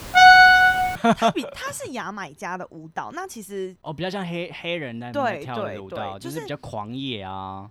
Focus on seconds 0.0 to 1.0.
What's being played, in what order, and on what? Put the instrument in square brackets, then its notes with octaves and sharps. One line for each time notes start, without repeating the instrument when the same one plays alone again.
[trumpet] F#5